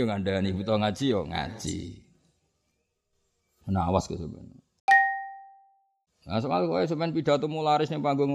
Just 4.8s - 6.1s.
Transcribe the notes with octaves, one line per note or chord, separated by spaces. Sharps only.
G5 A#6